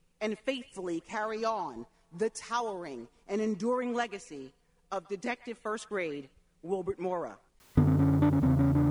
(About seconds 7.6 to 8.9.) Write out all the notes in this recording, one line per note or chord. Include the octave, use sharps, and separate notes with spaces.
F#2 D3 B3
C4
C#4
D4
C#4
E2 C#3 C4
C#4
D4